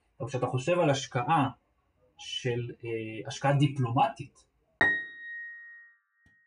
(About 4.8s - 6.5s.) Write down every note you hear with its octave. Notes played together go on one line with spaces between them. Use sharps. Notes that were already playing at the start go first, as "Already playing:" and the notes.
A#6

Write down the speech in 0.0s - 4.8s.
אבל כשאתה חושב על השקעה של, אה, השקעה דיפלומטית,